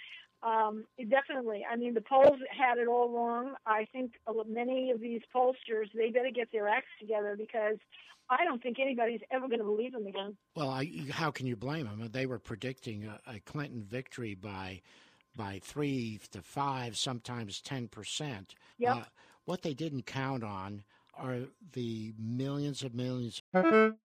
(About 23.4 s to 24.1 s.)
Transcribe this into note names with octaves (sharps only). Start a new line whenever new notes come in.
F#3
E4
A3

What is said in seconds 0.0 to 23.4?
Um, definitely. I mean, the polls had it all wrong. I think many of these pollsters, they better get their acts together because I don't think anybody's ever going to believe them again. Well, I, how can you blame them? They were predicting a, a Clinton victory by by three to five, sometimes ten percent. Yep. Uh, what they didn't count on are the millions and millions